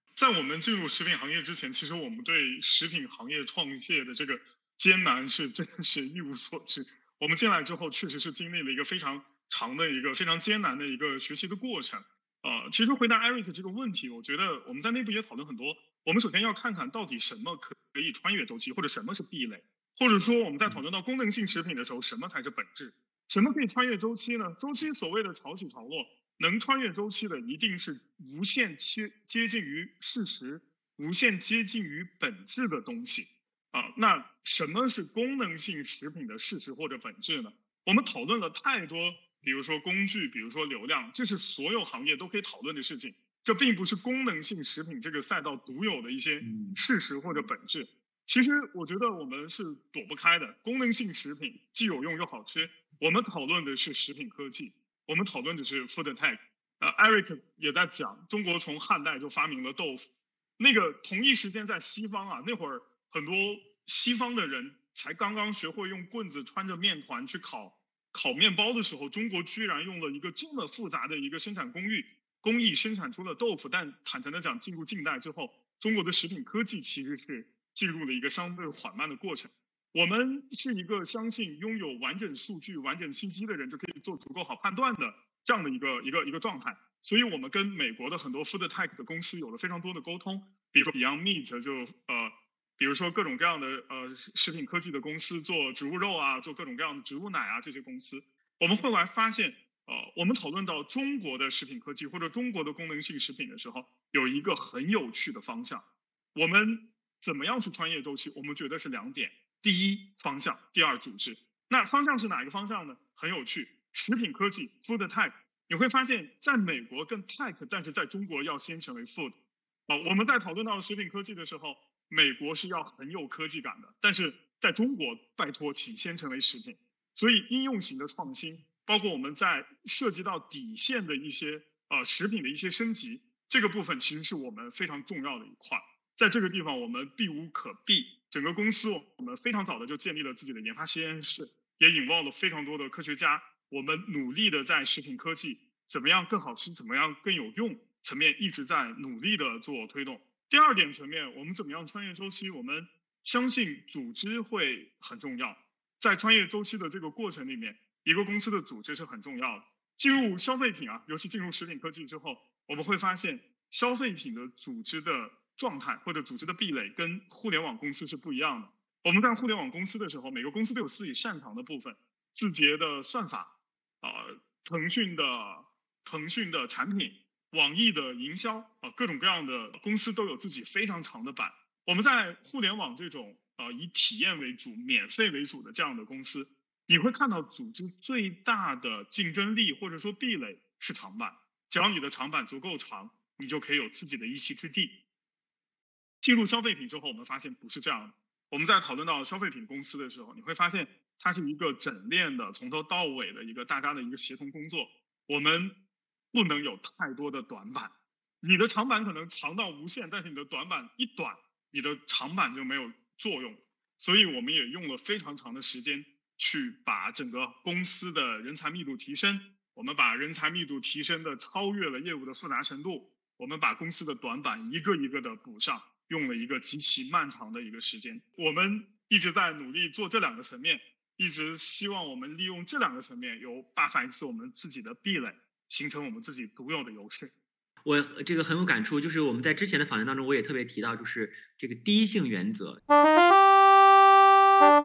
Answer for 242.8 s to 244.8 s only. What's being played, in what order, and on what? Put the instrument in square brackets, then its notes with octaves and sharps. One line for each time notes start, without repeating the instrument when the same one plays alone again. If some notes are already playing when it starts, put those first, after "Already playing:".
[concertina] D4
D#4
F4
G4
D4